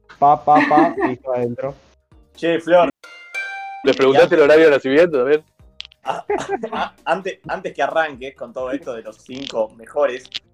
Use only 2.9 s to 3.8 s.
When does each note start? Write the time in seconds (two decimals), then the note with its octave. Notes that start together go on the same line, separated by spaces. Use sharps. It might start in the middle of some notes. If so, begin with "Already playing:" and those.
3.04 F5
3.34 G5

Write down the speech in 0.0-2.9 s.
Pa, pa, pa, y estaba adentro. Che, Flor.